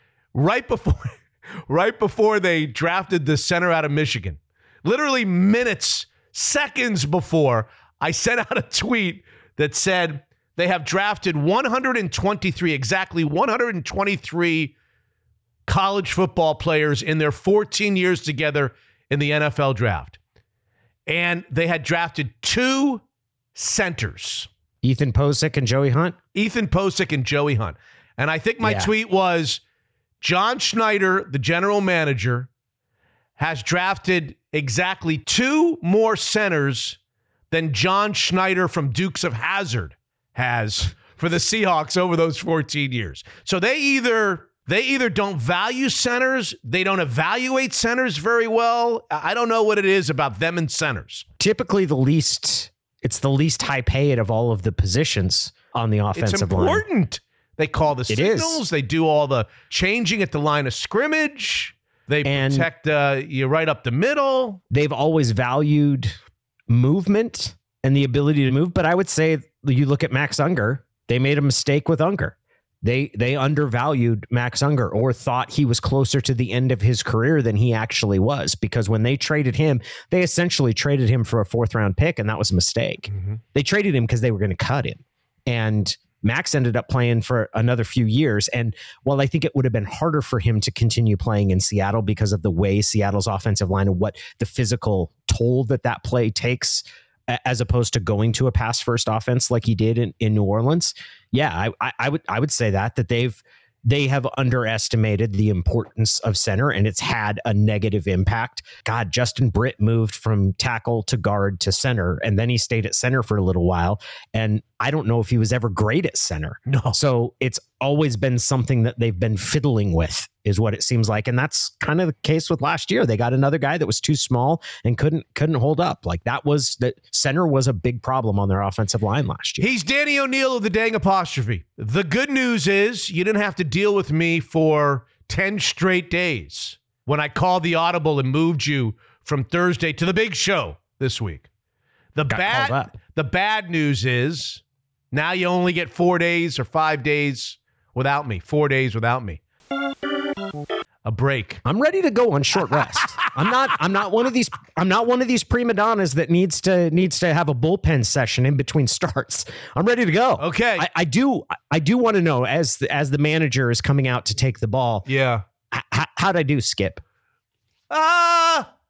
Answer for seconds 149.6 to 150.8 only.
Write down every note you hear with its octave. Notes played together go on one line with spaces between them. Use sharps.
C#4 F5
C#4 D4 G4 D5
G3 E5 F6
D3
F4 G4 A4 D#5 E5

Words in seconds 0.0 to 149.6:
right before, right before they drafted the center out of Michigan. Literally minutes, seconds before, I sent out a tweet that said they have drafted 123, exactly 123 college football players in their 14 years together in the NFL draft. And they had drafted two centers, Ethan Pocic and Joey Hunt. Ethan Pocic and Joey Hunt. And I think my Yeah. tweet was John Schneider, the general manager, has drafted exactly two more centers than John Schneider from Dukes of Hazzard has for the Seahawks over those 14 years. So they either they either don't value centers, they don't evaluate centers very well. I don't know what it is about them and centers. Typically the least it's the least high paid of all of the positions on the It's offensive line. important. They call the signals. They do all the changing at the line of scrimmage. They And- protect uh, you right up the middle. they've always valued movement and the ability to move. But I would say you look at Max Unger, they made a mistake with Unger. They they undervalued Max Unger or thought he was closer to the end of his career than he actually was. Because when they traded him, they essentially traded him for a fourth round pick, and that was a mistake. They traded him because they were going to cut him. And Max ended up playing for another few years. And while I think it would have been harder for him to continue playing in Seattle because of the way Seattle's offensive line and what the physical toll that that play takes, as opposed to going to a pass first offense like he did in, in New Orleans, yeah, I, I, I would I would say that that they've they have underestimated the importance of center and it's had a negative impact. God, Justin Britt moved from tackle to guard to center, and then he stayed at center for a little while. And I don't know if he was ever great at center. No. So it's always been something that they've been fiddling with, is what it seems like. And that's kind of the case with last year. They got another guy that was too small and couldn't couldn't hold up. Like that was the center was a big problem on their offensive line last year. He's Danny O'Neil of the dang apostrophe. The good news is you didn't have to deal with me for 10 straight days when I called the audible and moved you from Thursday to the big show this week. The Got bad the bad news is now you only get 4 days or 5 days without me. 4 days without me.